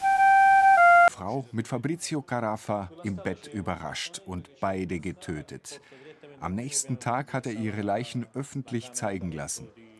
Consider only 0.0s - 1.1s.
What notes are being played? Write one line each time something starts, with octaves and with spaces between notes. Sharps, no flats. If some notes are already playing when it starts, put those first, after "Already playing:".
G5
G5
G5
F5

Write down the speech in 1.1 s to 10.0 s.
Frau mit Fabrizio Carafa im Bett überrascht und beide getötet. Am nächsten Tag hat er ihre Leichen öffentlich zeigen lassen.